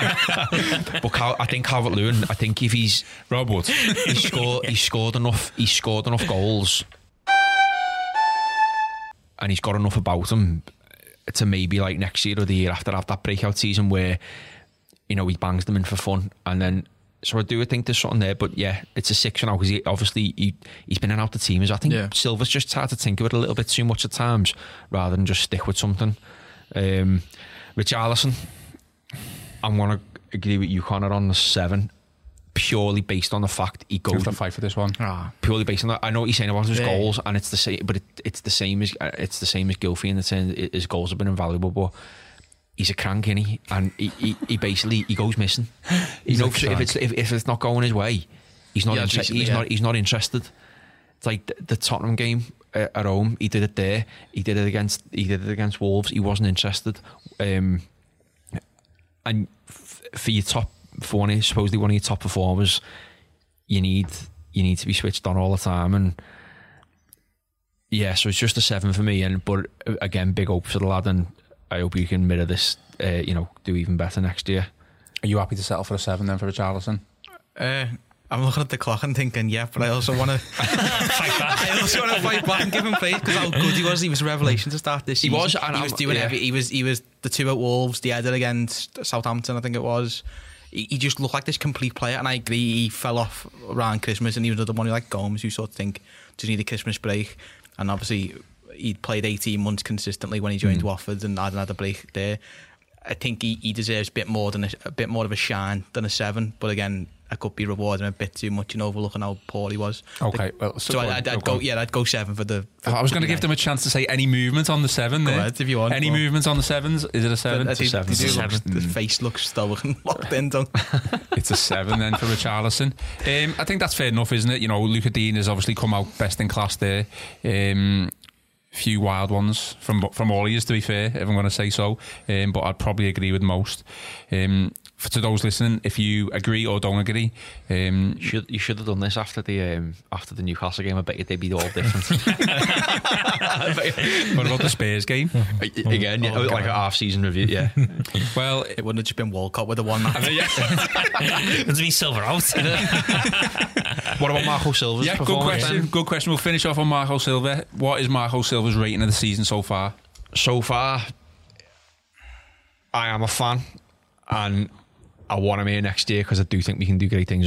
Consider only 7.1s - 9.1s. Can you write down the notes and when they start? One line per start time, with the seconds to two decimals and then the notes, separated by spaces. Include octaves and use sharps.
7.28 G5
7.71 F#5
8.15 A5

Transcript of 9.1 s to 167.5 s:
and he's got enough about him to maybe like next year or the year after have that breakout season where you know he bangs them in for fun and then so I do think there's something there but yeah it's a six now because he, obviously he, he's been in and out the teams I think Yeah. Silva's just had to think of it a little bit too much at times rather than just stick with something um, Richarlison I'm going to agree with you Connor on the seven purely based on the fact he goes to fight for this one? Ah, purely based on that. I know what you're saying about his Yeah. goals, and it's the same, but it, it's the same as uh, it's the same as Gylfi in the sense his goals have been invaluable, but. He's a crank, is he? And he, he, he basically he goes missing. You know, if it's if, if it's not going his way, he's not. Yeah, inter- recently, he's yeah. not. He's not interested. It's like the, the Tottenham game uh, at home. He did it there. He did it against. He did it against Wolves. He wasn't interested. Um, and f- for your top, for one, of- supposedly one of your top performers, you need you need to be switched on all the time and yeah so it's just a seven for me and but uh, again big hope for the lad and I hope you can mirror this uh, you know do even better next year Are you happy to settle for a seven then for Richarlison? uh, I'm looking at the clock and thinking, yeah, but I also want to. I also want to fight back and give him praise because how good he was. He was a revelation to start this. He season. was, and he was I'm- doing yeah. every. He was. He was the two at Wolves, the header against Southampton. I think it was. He, he just looked like this complete player, and I agree. He fell off around Christmas, and he was another one who like Gomes, who sort of think just need a Christmas break, and obviously he'd played 18 months consistently when he joined Watford, and had a break there. I think he, he deserves a bit more than a, a bit more of a shine than a seven, but again, I could be rewarding him a bit too much and overlooking how poor he was. Okay, well, So, so- I'd, I'd, I'd okay. go, yeah, I'd go seven for the. For I was going to give them a chance to say any movement on the seven there. ahead, if you want, Any movements on the sevens? Is it a seven? I think seven. It's a seven. The face looks stoic and locked in. Don't. It's a seven then for Richarlison. Um, I think that's fair enough, isn't it? You know, Lucas Digne has obviously come out best in class there. Um, few wild ones from from all years. to be fair, if I'm going to say so. Um, but I'd probably agree with most. Um, for to those listening, if you agree or don't agree, um, you should you should have done this after the um, after the Newcastle game I bet you they'd be all different what about the Spurs game? again yeah, like a half season review yeah Well, It wouldn't have just been Walcott with the one man. Doesn't mean Silva out. what about Marco Silva's yeah, good question. then? Good question. We'll finish off on Marco Silva. What is Marco Silva's rating of the season so far? so far, I am a fan, and I want him here next year because I do think we can do great things